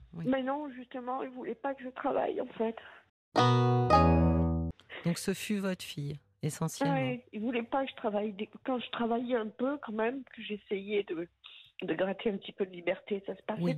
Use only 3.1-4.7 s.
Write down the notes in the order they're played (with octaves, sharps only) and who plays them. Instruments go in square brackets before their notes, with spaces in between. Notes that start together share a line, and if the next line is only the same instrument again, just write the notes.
[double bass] B2 [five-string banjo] B3 F#4 A#4
[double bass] E2 [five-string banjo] C#4 G#4 D#5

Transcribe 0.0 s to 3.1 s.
oui. Mais non, justement, il voulait pas que je travaille, en fait.